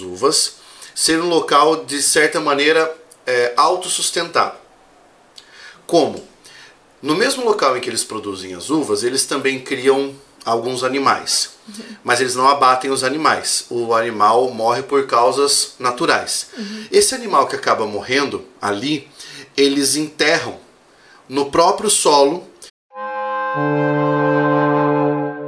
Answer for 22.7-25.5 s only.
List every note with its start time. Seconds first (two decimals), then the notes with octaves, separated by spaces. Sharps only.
22.93 C5 G#5 C6
23.56 D3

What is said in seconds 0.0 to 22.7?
uvas ser um local de certa maneira é, autossustentável. Como? No mesmo local em que eles produzem as uvas, eles também criam alguns animais. Mas eles não abatem os animais. O animal morre por causas naturais. Esse animal que acaba morrendo ali, eles enterram no próprio solo